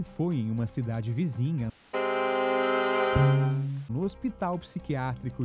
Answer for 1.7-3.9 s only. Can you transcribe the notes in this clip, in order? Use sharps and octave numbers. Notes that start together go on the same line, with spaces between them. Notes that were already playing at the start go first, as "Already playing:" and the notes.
C3 G#3 C4
C#3